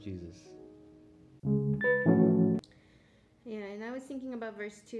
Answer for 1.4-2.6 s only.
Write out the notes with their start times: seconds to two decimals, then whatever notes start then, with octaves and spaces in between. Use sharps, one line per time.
1.43 C#2 C#3 G#3
1.81 B4 A6
2.05 A2 E3 F3 A3 C#4 F#4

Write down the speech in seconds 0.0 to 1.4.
Jesus.